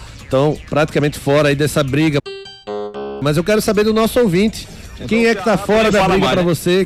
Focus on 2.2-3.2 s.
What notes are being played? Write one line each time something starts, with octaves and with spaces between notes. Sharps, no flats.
G4
G5
G#2
C#2